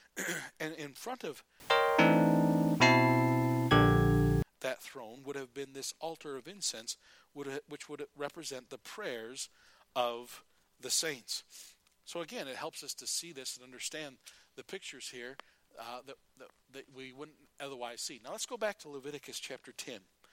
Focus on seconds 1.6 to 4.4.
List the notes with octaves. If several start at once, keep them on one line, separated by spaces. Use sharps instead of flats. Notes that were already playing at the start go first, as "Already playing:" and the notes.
A#4 C#5 D#5 G5 A#5 C6
E3 A3 C4 D4 D#4
B2 C4 E4 A5 C7
A#1 D3 G4 G#6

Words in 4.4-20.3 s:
that throne would have been this altar of incense, which would represent the prayers of the saints. So again, it helps us to see this and understand the pictures here uh, that, that, that we wouldn't otherwise see. Now let's go back to Leviticus chapter 10.